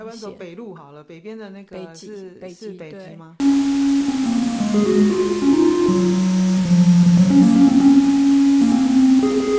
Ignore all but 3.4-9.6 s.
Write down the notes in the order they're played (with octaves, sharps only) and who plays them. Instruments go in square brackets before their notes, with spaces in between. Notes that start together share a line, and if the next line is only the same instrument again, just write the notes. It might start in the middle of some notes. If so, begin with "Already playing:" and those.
Already playing: [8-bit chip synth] C#4
C4
A#3
A#3
G#3
G#4
F#4
F4
C#4
D#4
F4
F#3
F3
F3
F#3
C#4
A#3
C#4
C4
C#4
A#3
C4
G#4
G#4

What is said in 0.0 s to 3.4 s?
要不然走北路好了，北边的那个北极，北极北极吗？